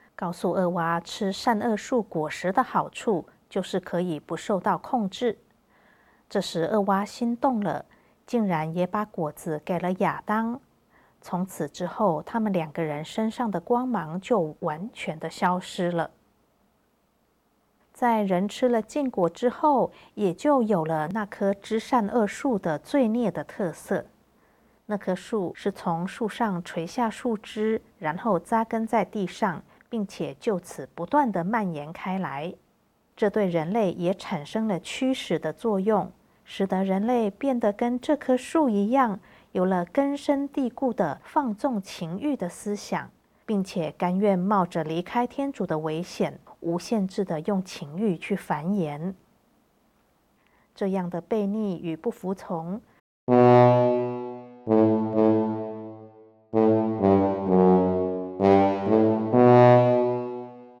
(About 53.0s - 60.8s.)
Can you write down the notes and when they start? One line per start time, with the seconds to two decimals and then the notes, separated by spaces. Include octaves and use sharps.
53.28 B2
54.68 A2
55.15 A2
56.53 A2
57.00 G2
57.47 F#2
58.40 G2
58.86 A2
59.33 B2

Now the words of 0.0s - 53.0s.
告诉厄娃吃善恶树果实的好处就是可以不受到控制。这时厄娃心动了，竟然也把果子给了亚当。从此之后，他们两个人身上的光芒就完全的消失了。在人吃了禁果之后，也就有了那棵知善恶树的罪孽的特色。那棵树是从树上垂下树枝，然后扎根在地上，并且就此不断地蔓延开来。这对人类也产生了驱使的作用，使得人类变得跟这棵树一样，有了根深蒂固的放纵情欲的思想，并且甘愿冒着离开天主的危险。无限制的用情欲去繁衍，这样的悖逆与不服从，